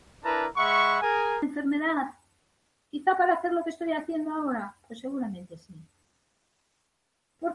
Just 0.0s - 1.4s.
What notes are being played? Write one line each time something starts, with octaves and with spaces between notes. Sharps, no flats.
D4 E4 A#4 B4 A5 A#5
G#3 E5 F#5 B5 C#6
G#4 A#4 G#5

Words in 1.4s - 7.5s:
enfermedad, quizá para hacer lo que estoy haciendo ahora, pues seguramente sí. ¿Por